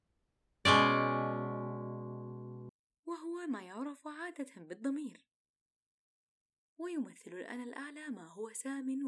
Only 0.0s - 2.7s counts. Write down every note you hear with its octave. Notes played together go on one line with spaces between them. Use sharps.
B2 G#3 C#4 D5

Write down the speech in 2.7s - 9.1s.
وهو ما يعرف عادة بالضمير. ويمثل الأنا الأعلى ما هو سام